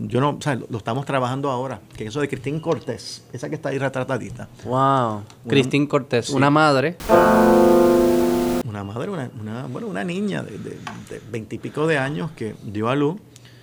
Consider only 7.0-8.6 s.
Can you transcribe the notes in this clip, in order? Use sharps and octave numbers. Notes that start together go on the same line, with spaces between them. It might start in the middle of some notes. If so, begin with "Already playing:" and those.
B2 F3 A3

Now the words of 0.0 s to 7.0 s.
Yo no, o sea, lo, estamos trabajando ahora. Que eso de Cristín Cortés, esa que está ahí retratadita. ¡Wow! Cristín Cortés, una madre.